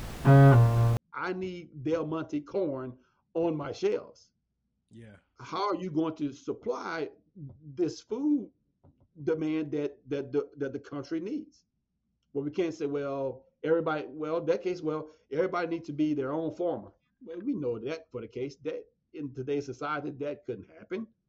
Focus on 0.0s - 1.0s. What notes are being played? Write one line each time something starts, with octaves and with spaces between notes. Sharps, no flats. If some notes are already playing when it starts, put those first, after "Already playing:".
C#3
A#2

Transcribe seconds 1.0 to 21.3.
I need Del Monte corn on my shelves. Yeah. How are you going to supply this food demand that that the, that the country needs? Well, we can't say, well, everybody. Well, that case, well, everybody needs to be their own farmer. Well, we know that for the case that in today's society that couldn't happen.